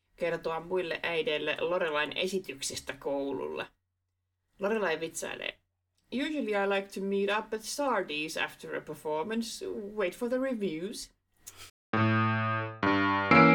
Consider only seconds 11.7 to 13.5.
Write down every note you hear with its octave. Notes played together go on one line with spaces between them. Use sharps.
A2
G2
E3 A#3 C#4 E6 C7 D7